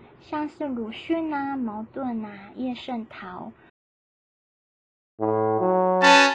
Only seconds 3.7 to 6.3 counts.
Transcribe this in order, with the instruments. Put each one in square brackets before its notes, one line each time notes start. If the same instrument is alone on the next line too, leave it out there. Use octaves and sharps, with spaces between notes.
[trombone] A2
F#3
[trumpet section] C#4 B4 A5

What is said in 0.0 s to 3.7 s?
像是鲁迅啊、茅盾啊、叶圣陶、